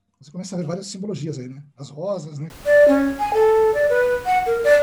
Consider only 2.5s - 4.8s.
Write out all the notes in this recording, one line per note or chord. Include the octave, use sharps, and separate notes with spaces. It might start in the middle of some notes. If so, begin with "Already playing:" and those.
D5
C#4
G#5
A4
D5
B4
F#5
A#4
D5